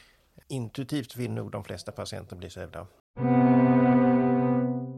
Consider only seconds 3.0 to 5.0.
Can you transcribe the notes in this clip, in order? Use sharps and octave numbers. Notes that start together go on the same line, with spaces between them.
C3 B3